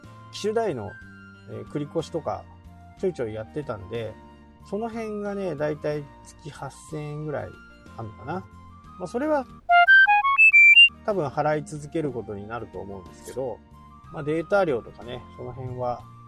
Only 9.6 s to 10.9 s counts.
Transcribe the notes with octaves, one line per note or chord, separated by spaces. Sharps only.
F5
G6
G#5
C#6
E7
D7
F7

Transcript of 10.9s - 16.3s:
多分払い続けることになると思うんですけど、まあ、データ量とかね、その辺は